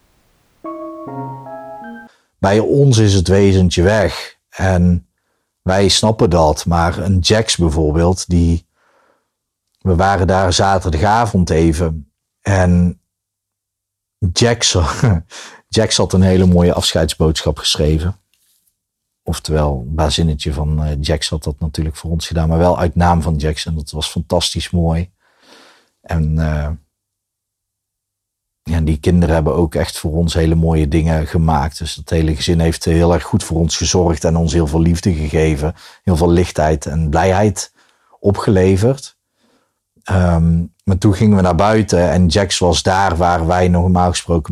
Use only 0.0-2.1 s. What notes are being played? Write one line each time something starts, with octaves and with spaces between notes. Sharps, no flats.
E4 D#5 C#6
C3 C4 C#4 G#4 F5 A#5
E5 G#5
A#3 G6